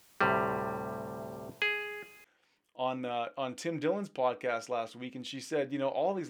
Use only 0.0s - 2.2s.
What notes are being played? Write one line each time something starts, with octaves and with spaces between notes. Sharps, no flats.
D2 A2 C3 G3
G#4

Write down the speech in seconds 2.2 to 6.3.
on uh, on Tim Dillon's podcast last week, and she said, you know, all these